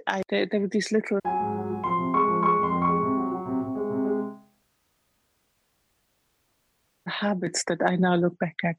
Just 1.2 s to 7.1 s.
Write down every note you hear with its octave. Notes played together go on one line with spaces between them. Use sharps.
F#3 G#5
G#2
F#3
F#3
F3 C6
C3
G#3 C#6
F3
G#3 C#6
F2
C6
F2
C#6
G#3
C3
F#3
F#3
C3
C3
G#3
C3
G#3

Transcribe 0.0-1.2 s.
I there, there were these little